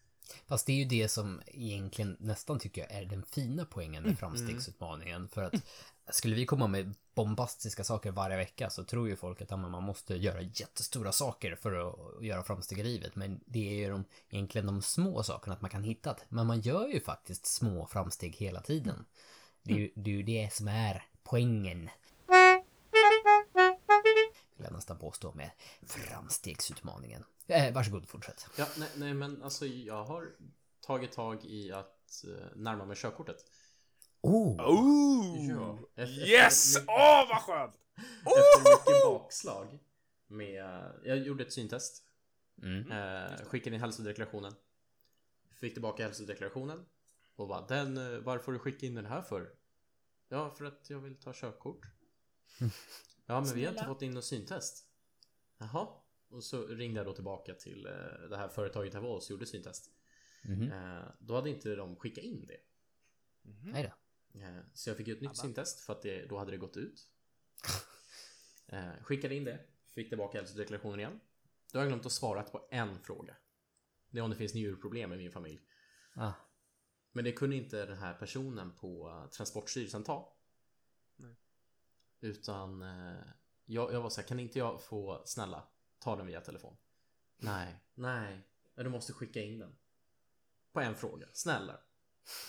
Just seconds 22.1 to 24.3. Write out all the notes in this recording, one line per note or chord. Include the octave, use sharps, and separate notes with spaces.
F#4
A4
G#4
A4
G#4
F#4
G#4
A4
A4